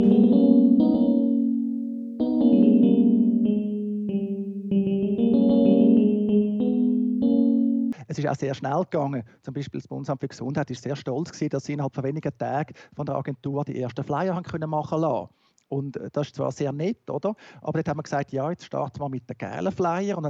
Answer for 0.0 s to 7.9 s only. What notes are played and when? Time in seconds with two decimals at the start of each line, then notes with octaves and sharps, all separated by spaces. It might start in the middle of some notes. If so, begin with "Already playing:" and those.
Already playing: G3 G#3 A#3
0.11 G#3 B3
0.24 B3
0.32 A#3 C#4
0.80 B3 D#4
0.94 A#3 C#4
2.20 B3 D#4
2.41 A#3 C#4
2.53 G3
2.63 G#3
2.83 G3 A#3
3.45 G#3
4.09 G3
4.71 G3
4.87 G3
5.03 G#3
5.18 G3 A#3
5.34 A#3 C#4
5.49 A#3 C#4
5.65 G3 A#3
5.81 G#3
5.97 G#3
6.29 G#3
6.60 G#3 B3
7.22 A#3 C#4